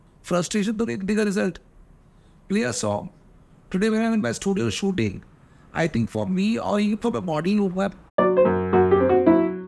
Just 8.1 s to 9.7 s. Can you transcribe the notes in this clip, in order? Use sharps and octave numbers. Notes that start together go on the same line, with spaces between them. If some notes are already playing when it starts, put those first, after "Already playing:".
F#3 D5
C5
F#2
F#2 F#4
G4
C4
F#4
F#3 E4